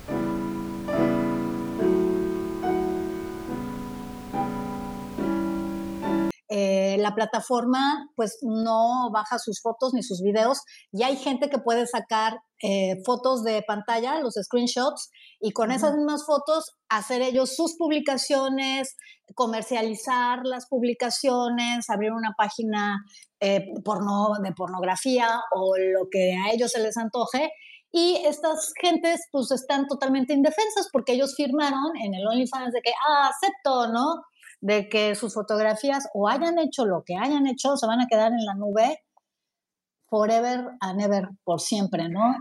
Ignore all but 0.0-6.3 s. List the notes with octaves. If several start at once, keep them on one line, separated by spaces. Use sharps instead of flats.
C#3 E3 G3 B3 D5
D5
C#3 E3 G3 B3 E5
A2 F#3 A3
A2 F#3 A3 F#5
C#3 G3 B3
C#3 G3 B3 G5
E3 G3 C#4
E3 G3 C#4 A5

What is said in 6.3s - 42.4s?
eh, la plataforma pues no baja sus fotos ni sus videos y hay gente que puede sacar eh, fotos de pantalla, los screenshots, y con esas mismas fotos hacer ellos sus publicaciones, comercializar las publicaciones, abrir una página eh, porno, de pornografía o lo que a ellos se les antoje. Y estas gentes pues están totalmente indefensas porque ellos firmaron en el OnlyFans de que, ah, acepto, ¿no? de que sus fotografías o hayan hecho lo que hayan hecho, se van a quedar en la nube forever and ever, por siempre, ¿no?